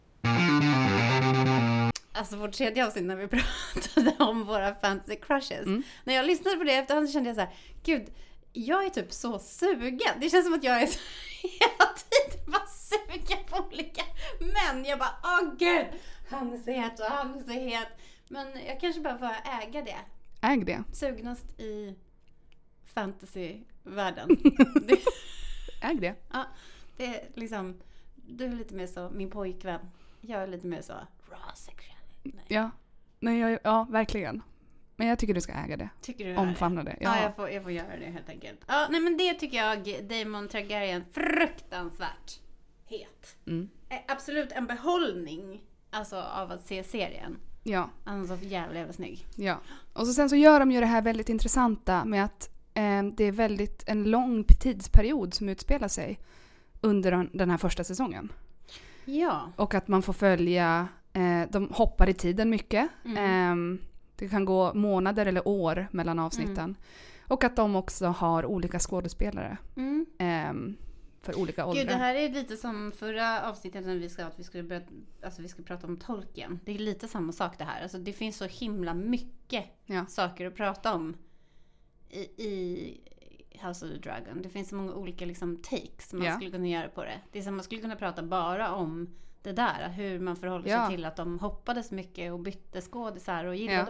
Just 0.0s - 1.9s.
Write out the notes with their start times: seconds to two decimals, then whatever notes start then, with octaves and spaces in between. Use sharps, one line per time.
0.25 A#2
0.37 F3
0.48 D3
0.61 D3
0.72 C3
0.85 G2
0.97 A#2
1.10 C3
1.21 C3
1.34 C3
1.46 C3
1.58 A#2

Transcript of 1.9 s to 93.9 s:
alltså vårt tredje avsnitt när vi pratade om våra fantasy crushes. Mm. När jag lyssnade på det efterhand så kände jag så här, gud, jag är typ så sugen. Det känns som att jag är så hela tiden bara sugen på olika män. Jag bara, åh gud, han är så het och han är så het. Men jag kanske bara får äga det. Äg det. Sugnast i fantasyvärlden. det, Äg det. det är liksom, du är lite mer så min pojkvän. Jag är lite mer så raw sexual. Nej. Ja. Nej, jag, ja, verkligen. Men jag tycker du ska äga det. Tycker du är det? Omfamna det. Ja, Ja. jag, får, jag får göra det helt enkelt. Ja, nej men det tycker jag Damon Targaryen fruktansvärt het. Mm. Eh, Absolut en behållning alltså av att se serien. ja. Han är så jävla jävla snygg. Ja. Och så sen så gör de ju det här väldigt intressanta med att eh, det är väldigt en lång tidsperiod som utspelar sig under den här första säsongen. Ja. Och att man får följa, eh, de hoppar i tiden mycket. Mm. Ehm, det kan gå månader eller år mellan avsnitten. Och att de också har olika skådespelare Mm. ehm, för olika åldrar. Gud, det här är lite som förra avsnittet när vi sa att vi skulle, börja, alltså vi skulle prata om tolken. Det är lite samma sak det här. Alltså det finns så himla mycket Ja. saker att prata om i, i House of the Dragon. Det finns så många olika liksom, takes man Ja. skulle kunna göra på det. Det är som man skulle kunna prata bara om det där. Hur man förhåller Ja. sig till att de hoppades mycket och bytte skådisar och gillade Ja.